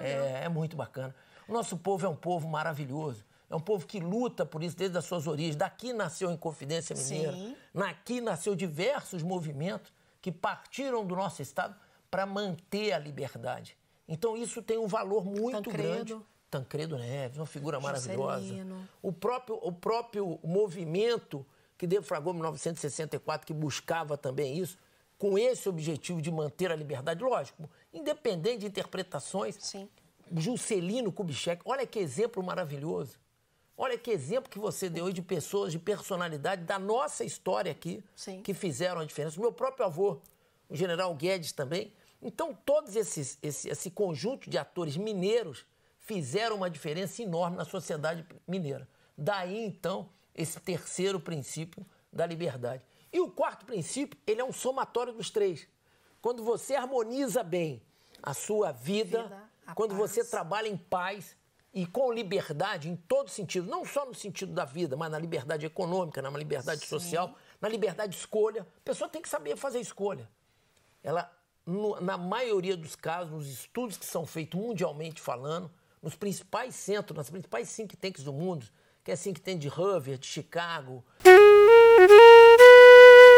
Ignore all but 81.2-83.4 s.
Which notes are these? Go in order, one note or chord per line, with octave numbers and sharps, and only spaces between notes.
F#4
G#4
A#4
F#4
G#4
A#4
B4